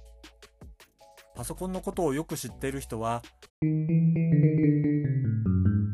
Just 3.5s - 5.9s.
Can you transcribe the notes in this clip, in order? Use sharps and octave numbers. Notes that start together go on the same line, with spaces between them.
D#3
E3
E3
D3
D#3
D#3
D3
D3
C3
A2
F#2
G#2